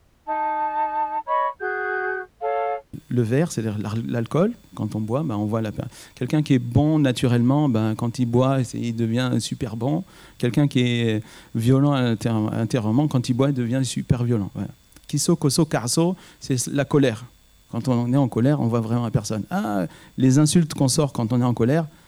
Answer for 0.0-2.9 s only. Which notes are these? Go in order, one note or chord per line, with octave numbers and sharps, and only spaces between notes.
D#4 A5
C#5 D#5 B5 C#6
F#4 G#4 G6
A4 C#5 F5